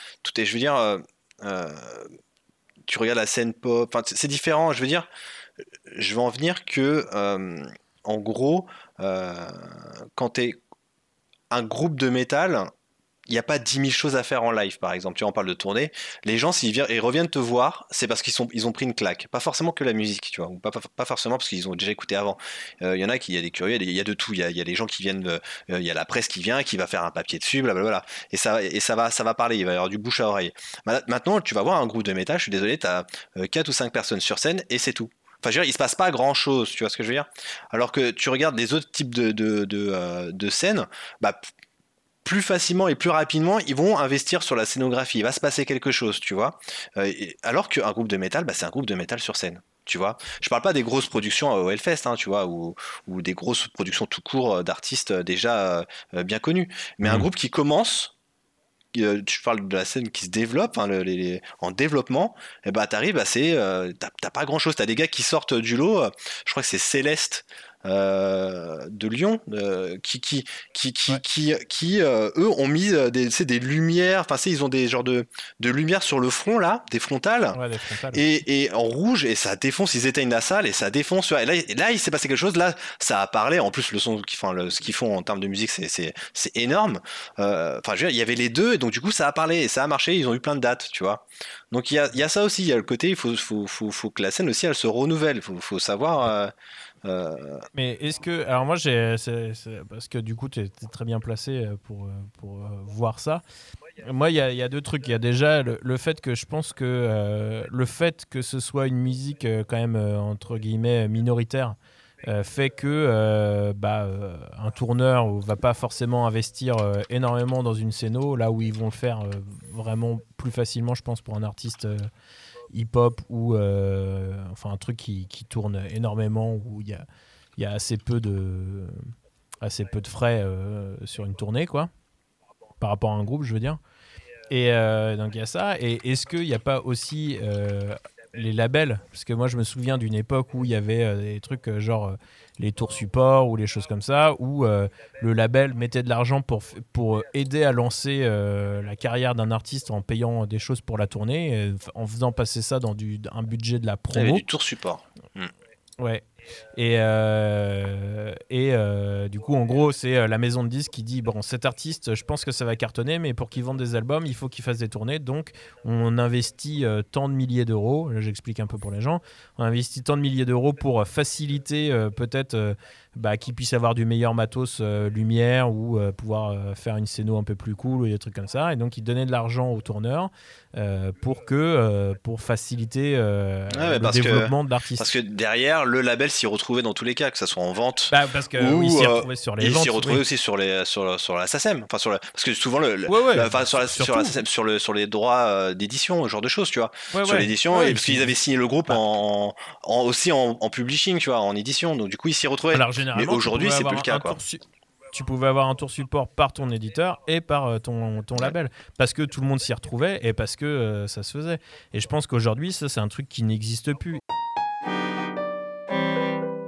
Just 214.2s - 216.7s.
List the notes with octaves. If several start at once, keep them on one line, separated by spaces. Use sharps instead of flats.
A#5
G#5
D3 F#3 B3 D#4 G4
D5
E3 G3 C4 C#5
B4
B4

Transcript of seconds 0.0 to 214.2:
Tout est, je veux dire, euh, euh, tu regardes la scène pop. Enfin, c'est différent. Je veux dire, je veux en venir que, euh, en gros, euh, quand tu es un groupe de métal, il n'y a pas 10 000 choses à faire en live, par exemple. Tu vois, on parle de tournée. Les gens, s'ils viennent, ils reviennent te voir, c'est parce qu'ils ils ont pris une claque. Pas forcément que la musique, tu vois, pas, forcément parce qu'ils ont déjà écouté avant. Euh, Il y en a qui, il y a des curieux, il y a de tout. Il y a, y a les gens qui viennent, euh, il y a la presse qui vient, qui va faire un papier dessus, blablabla. Et ça, et ça va, ça va parler. Il va y avoir du bouche à oreille. Ma- Maintenant, tu vas voir un groupe de métal. Je suis désolé, tu as 4 ou 5 personnes sur scène et c'est tout. Enfin, je veux dire, il se passe pas grand chose, tu vois ce que je veux dire? Alors que tu regardes les autres types de, de, de, euh, de scènes, bah, plus facilement et plus rapidement, ils vont investir sur la scénographie. Il va se passer quelque chose, tu vois. Euh, alors qu'un groupe de métal, bah, c'est un groupe de métal sur scène. Tu vois, je parle pas des grosses productions au Hellfest, hein, tu vois, ou, ou des grosses productions tout court euh, d'artistes euh, déjà euh, bien connus. Mais un Mhm. groupe qui commence, euh, tu parles de la scène qui se développe, hein, le- les- les- en développement, et bah t'arrives, bah, c'est, euh, t'as pas grand chose. T'as des gars qui sortent du lot. euh, je crois que c'est Céleste euh, de Lyon euh, qui qui qui qui qui, qui, euh, eux ont mis des, des lumières. Enfin, ils ont des genres de de lumières sur le front là, des frontales. Ouais, des frontales. Et, et en rouge, et ça défonce, ils éteignent la salle et ça défonce. Et là, et là il s'est passé quelque chose, là, ça a parlé. En plus, le son, enfin, le, ce qu'ils font en termes de musique, c'est, c'est, c'est énorme. Enfin, il y avait les deux, et donc du coup, ça a parlé et ça a marché, ils ont eu plein de dates, tu vois. Donc il y a, y a ça aussi, il y a le côté, il faut, faut, faut, faut que la scène aussi, elle se renouvelle. Il faut, faut savoir. Euh, Mais est-ce que. Alors, moi, j'ai. Parce que du coup, tu es très bien placé euh, pour, euh, pour voir ça. Moi, il y, y a deux trucs. Il y a déjà le, fait que je pense que le fait que ce soit une musique quand même, entre guillemets, minoritaire, fait que bah, un tourneur va pas forcément investir énormément dans une scéno, là où ils vont le faire vraiment plus facilement, je pense, pour un artiste hip-hop ou euh, enfin un truc qui, qui tourne énormément, où il y a, y a assez peu de assez peu de frais euh, sur une tournée, quoi, par rapport à un groupe, je veux dire. Et euh, donc il y a ça. Et est-ce qu'il n'y a pas aussi les labels Parce que moi je me souviens d'une époque où il y avait euh, des trucs euh, genre euh, les tours support ou les choses comme ça, où le label mettait de l'argent pour, pour aider à lancer la carrière d'un artiste en payant des choses pour la tournée, en faisant passer ça dans du, un budget de la il y avait promo. du tour support. Ouais. Et, euh, et euh, du coup, en gros, c'est euh, la maison de disques qui dit bon, cet artiste, je pense que ça va cartonner, mais pour qu'il vende des albums, il faut qu'il fasse des tournées. Donc, on investit tant de milliers d'euros. J'explique un peu pour les gens. On investit tant de milliers d'euros pour faciliter peut-être bah, qu'il puisse avoir du meilleur matos euh, lumière ou euh, pouvoir euh, faire une scéno un peu plus cool ou des trucs comme ça. Et donc, il donnait de l'argent aux tourneurs pour que pour faciliter le parce que- développement de l'artiste. Parce que derrière, le label s'y retrouvait dans tous les cas, que ça soit en vente. Bah, parce que Ou, s'y retrouvait sur les il ventes. s'y retrouvait oui. aussi sur les sur sur la SACEM enfin sur la, parce que souvent le, le- Ouais, ouais, la- enfin, sur la, surtout. sur la SACEM, sur le sur les droits d'édition ce genre de choses tu vois Ouais, sur l'édition et parce qu'ils avaient signé le groupe Bah. en, en aussi en, en publishing tu vois en édition donc du coup ils s'y retrouvaient Alors, mais aujourd'hui, c'est plus le cas, quoi. su- Tu pouvais avoir un tour support par ton éditeur et par euh, ton, ton label. Parce que tout le monde s'y retrouvait et parce que euh, ça se faisait. Et je pense qu'aujourd'hui, ça, c'est un truc qui n'existe plus.